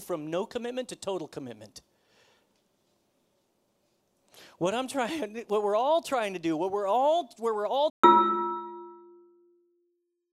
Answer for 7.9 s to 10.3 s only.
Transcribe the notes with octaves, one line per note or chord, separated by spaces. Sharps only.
F4 E6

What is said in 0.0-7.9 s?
from no commitment to total commitment. What I'm trying, what we're all trying to do, what we're all, where we're all